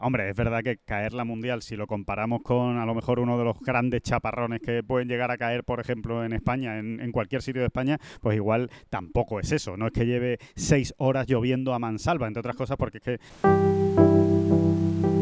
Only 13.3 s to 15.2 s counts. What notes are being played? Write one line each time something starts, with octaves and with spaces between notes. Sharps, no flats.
G2 E3 G3 G4
G2 E3 G3 E4
G2 E3 G3
E3 G3 G4